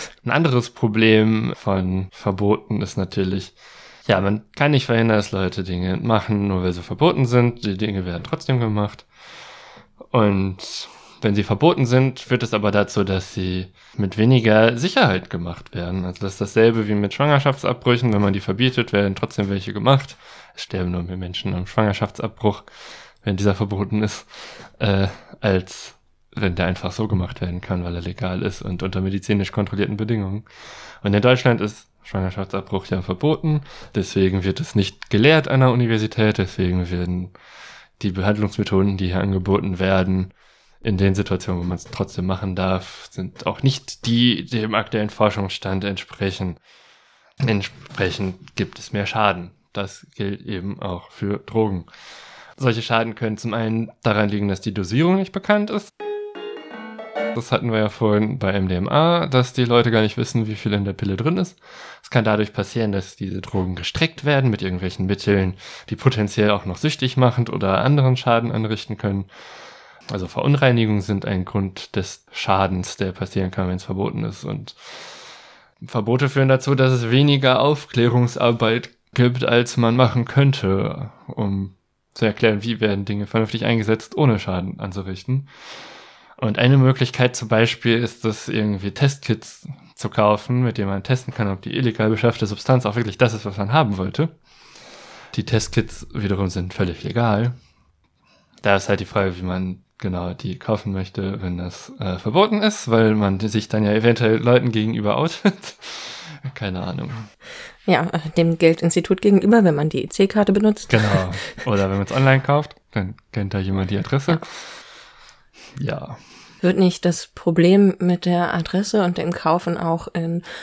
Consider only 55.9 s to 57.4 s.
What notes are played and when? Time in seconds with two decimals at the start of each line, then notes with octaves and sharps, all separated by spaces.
56.00 G#4
56.35 F4 G#4 A#4
56.57 D#4
56.71 A3 B3
56.99 A4 E5
57.15 A3 F4 A#4 D5 F#5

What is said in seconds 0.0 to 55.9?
Ein anderes Problem von Verboten ist natürlich, ja, man kann nicht verhindern, dass Leute Dinge machen, nur weil sie verboten sind. Die Dinge werden trotzdem gemacht. Und wenn sie verboten sind, führt es aber dazu, dass sie mit weniger Sicherheit gemacht werden. Also das ist dasselbe wie mit Schwangerschaftsabbrüchen. Wenn man die verbietet, werden trotzdem welche gemacht. Es sterben nur mehr Menschen am Schwangerschaftsabbruch, wenn dieser verboten ist, äh, als wenn der einfach so gemacht werden kann, weil er legal ist und unter medizinisch kontrollierten Bedingungen. Und in Deutschland ist Schwangerschaftsabbruch ja verboten. Deswegen wird es nicht gelehrt an der Universität. Deswegen werden die Behandlungsmethoden, die hier angeboten werden, in den Situationen, wo man es trotzdem machen darf, sind auch nicht die, die dem aktuellen Forschungsstand entsprechen. Entsprechend gibt es mehr Schaden. Das gilt eben auch für Drogen. Solche Schaden können zum einen daran liegen, dass die Dosierung nicht bekannt ist.